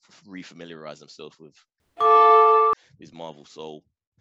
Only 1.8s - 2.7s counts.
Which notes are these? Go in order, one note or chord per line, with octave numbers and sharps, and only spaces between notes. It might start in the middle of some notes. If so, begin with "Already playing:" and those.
A4 F5 D6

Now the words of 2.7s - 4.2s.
Miss Marvel. So